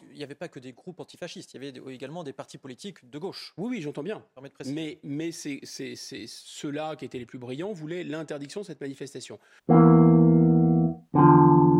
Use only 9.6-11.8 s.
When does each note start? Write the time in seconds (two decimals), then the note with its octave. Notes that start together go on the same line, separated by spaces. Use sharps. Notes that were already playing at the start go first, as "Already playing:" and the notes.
9.69 E2 E3 A#3
11.14 E2 D3 F3